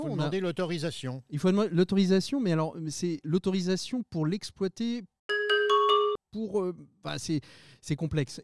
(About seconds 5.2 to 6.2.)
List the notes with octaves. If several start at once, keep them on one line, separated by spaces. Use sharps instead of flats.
G#4 G#6
G#4 G6
G#4 C#6
G#4 D6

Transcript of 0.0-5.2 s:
Il faut On a- demander l'autorisation. il faut demander l'autorisation, mais alors c'est l'autorisation pour l'exploiter.